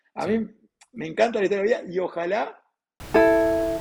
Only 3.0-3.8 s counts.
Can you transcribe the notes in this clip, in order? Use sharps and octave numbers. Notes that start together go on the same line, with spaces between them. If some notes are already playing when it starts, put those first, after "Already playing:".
E4 A4